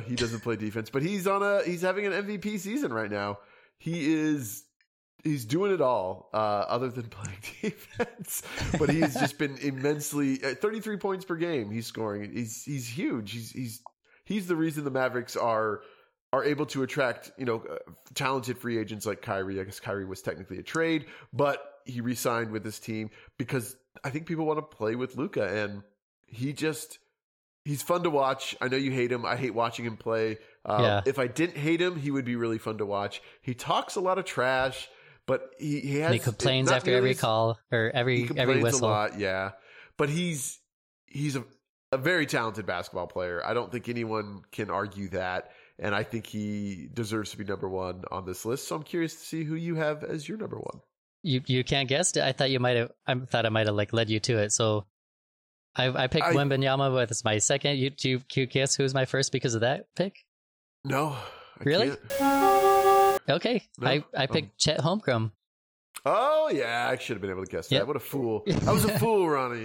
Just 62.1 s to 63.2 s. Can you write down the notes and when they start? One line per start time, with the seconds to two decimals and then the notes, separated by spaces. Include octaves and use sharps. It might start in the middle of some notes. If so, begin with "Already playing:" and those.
Already playing: C#5
62.20 C#4
62.41 G4
62.62 G4
62.84 G4